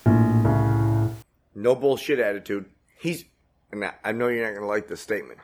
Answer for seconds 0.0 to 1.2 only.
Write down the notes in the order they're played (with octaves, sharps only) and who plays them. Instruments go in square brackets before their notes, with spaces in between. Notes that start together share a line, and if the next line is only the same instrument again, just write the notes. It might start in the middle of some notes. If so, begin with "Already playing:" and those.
[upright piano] A#1 [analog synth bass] A2
[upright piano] C2 C#3